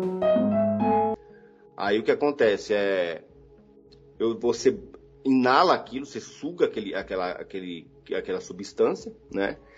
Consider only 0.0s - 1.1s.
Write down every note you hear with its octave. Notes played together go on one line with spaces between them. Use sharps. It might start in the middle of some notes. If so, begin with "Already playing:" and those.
Already playing: F#3
D#5
G#2
E5
A3 G#5